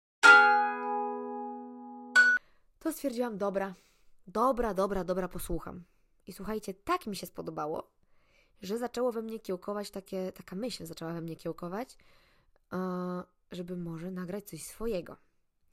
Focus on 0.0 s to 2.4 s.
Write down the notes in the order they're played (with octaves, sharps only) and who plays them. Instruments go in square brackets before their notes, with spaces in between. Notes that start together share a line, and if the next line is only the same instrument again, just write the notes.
[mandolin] B3 D#4 G#4 F6
F#6